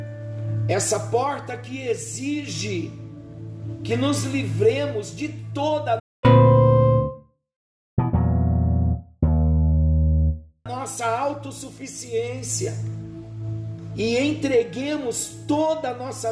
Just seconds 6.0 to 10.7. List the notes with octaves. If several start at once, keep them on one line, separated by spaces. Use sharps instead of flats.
D2 A#2 C4 B4 C5
B2 E3
E2 A#2 F#3
D#2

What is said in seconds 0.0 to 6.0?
essa porta que exige que nos livremos de toda a